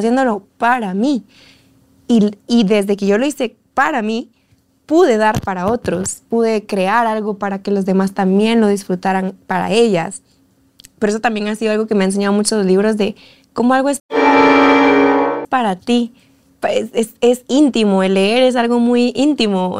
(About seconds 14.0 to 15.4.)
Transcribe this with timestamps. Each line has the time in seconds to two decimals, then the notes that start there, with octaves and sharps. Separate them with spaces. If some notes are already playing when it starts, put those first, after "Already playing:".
14.12 G#1 E2 C#4 D4 A4 A#4
14.76 C#2 C#3